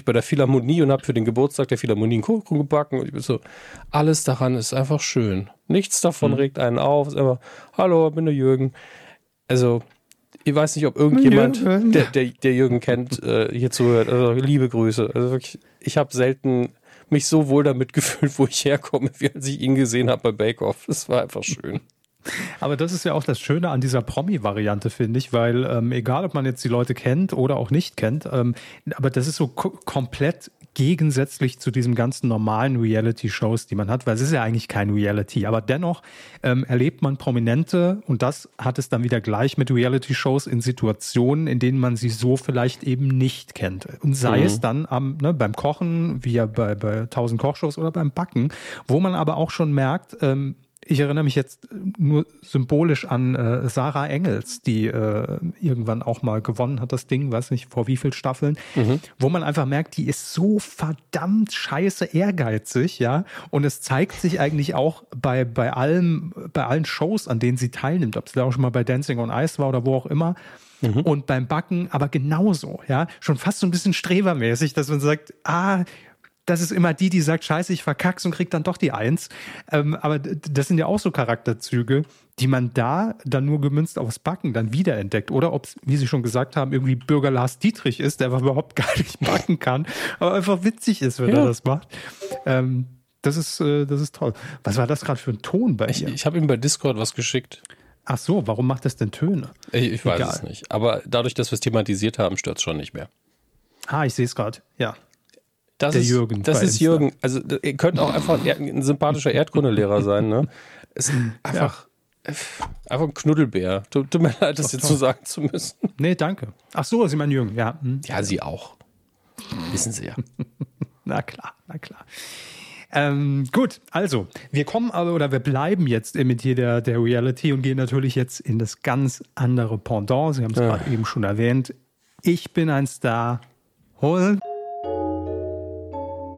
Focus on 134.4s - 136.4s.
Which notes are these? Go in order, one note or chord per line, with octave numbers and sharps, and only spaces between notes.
G#4 F5
F2 D#4 F#4 A4 C#5 G#5
F#4 A4 D#5
C#4 C#5 A5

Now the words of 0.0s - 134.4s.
bei der Philharmonie und habe für den Geburtstag der Philharmonie einen Kuchen gebacken. Und ich bin so, alles daran ist einfach schön. Nichts davon mhm. regt einen auf. Es ist einfach, hallo, ich bin der Jürgen. Also, ich weiß nicht, ob irgendjemand, der, der, der Jürgen kennt, äh, hier zuhört. Also, liebe Grüße. Also wirklich, ich habe selten mich so wohl damit gefühlt, wo ich herkomme, wie als ich ihn gesehen habe bei Bake Off. Das war einfach schön. Aber das ist ja auch das Schöne an dieser Promi-Variante, finde ich, weil ähm, egal, ob man jetzt die Leute kennt oder auch nicht kennt, ähm, aber das ist so komplett gegensätzlich zu diesem ganzen normalen Reality-Shows, die man hat, weil es ist ja eigentlich kein Reality, aber dennoch ähm, erlebt man Prominente und das hat es dann wieder gleich mit Reality-Shows in Situationen, in denen man sie so vielleicht eben nicht kennt. Und sei mhm. es dann am, ne, beim Kochen, wie ja bei, bei 1000 Kochshows oder beim Backen, wo man aber auch schon merkt, ähm, ich erinnere mich jetzt nur symbolisch an äh, Sarah Engels, die äh, irgendwann auch mal gewonnen hat, das Ding, weiß nicht vor wie viel Staffeln, mhm. wo man einfach merkt, die ist so verdammt scheiße ehrgeizig, ja. Und es zeigt sich eigentlich auch bei, bei allem, bei allen Shows, an denen sie teilnimmt, ob es da auch schon mal bei Dancing on Ice war oder wo auch immer. Mhm. Und beim Backen aber genauso, ja. Schon fast so ein bisschen strebermäßig, dass man sagt, ah, das ist immer die, die sagt, scheiße, ich verkack's und krieg dann doch die Eins. Ähm, aber das sind ja auch so Charakterzüge, die man da dann nur gemünzt aufs Backen dann wiederentdeckt. Oder ob es, wie Sie schon gesagt haben, irgendwie Bürger Lars Dietrich ist, der aber überhaupt gar nicht backen kann, aber einfach witzig ist, wenn ja. er das macht. Ähm, das ist, äh, das ist toll. Was war das gerade für ein Ton bei Ich, ich habe ihm bei Discord was geschickt. Ach so, warum macht das denn Töne? Ich, ich weiß es nicht. Aber dadurch, dass wir es thematisiert haben, stört es schon nicht mehr. Ah, ich sehe es gerade. Ja. Das der ist, Jürgen. Das ist Insta. Jürgen. Also ihr könnt auch einfach ein, sympathischer Erdkundelehrer sein, ne? Ist einfach, ja. einfach ein Knuddelbär. Tut, tut mir leid, das jetzt so sagen zu müssen. Nee, danke. Ach so, Sie meinen Jürgen, ja. Hm. Ja, Sie auch. Wissen Sie ja. na klar, na klar. Ähm, gut, also wir kommen aber oder wir bleiben jetzt im Metier der, der Reality und gehen natürlich jetzt in das ganz andere Pendant. Sie haben es ja. gerade eben schon erwähnt. Ich bin ein Star Holt